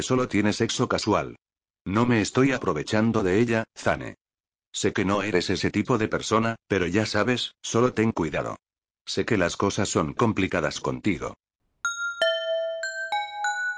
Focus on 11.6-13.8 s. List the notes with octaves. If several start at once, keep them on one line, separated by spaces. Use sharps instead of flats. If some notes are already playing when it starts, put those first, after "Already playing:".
F6
E5
G6
G#5
F#6